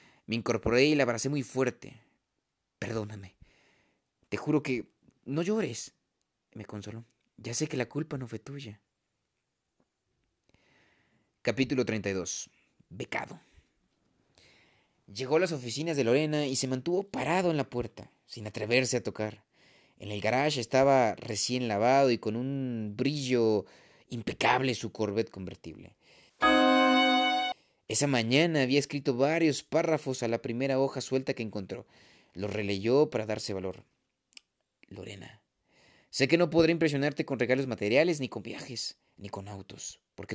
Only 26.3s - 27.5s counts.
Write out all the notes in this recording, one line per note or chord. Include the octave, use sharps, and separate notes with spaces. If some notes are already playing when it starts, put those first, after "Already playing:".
C4 D#4 C5 F#5 D#6 G#6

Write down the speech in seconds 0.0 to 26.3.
Me incorporé y la abracé muy fuerte. Perdóname. Te juro que no llores. Me consoló. Ya sé que la culpa no fue tuya. Capítulo 32. Becado. Llegó a las oficinas de Lorena y se mantuvo parado en la puerta, sin atreverse a tocar. En el garage estaba recién lavado y con un brillo impecable su Corvette convertible.